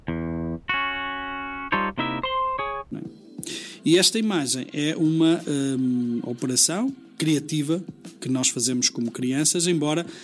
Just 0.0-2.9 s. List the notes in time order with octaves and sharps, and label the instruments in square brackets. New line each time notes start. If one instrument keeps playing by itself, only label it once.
[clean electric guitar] E2
C#4 F#4
G3 D#4 F4 A4 C5 C#5
C3 A#3 D#4 E4 E5
C5 C6
G#4 C#5